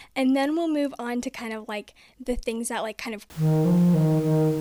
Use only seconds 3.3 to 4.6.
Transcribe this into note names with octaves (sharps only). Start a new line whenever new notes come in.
D#3
F3
D#3
D#3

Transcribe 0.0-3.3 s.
and then we'll move on to kind of like the things that like kind of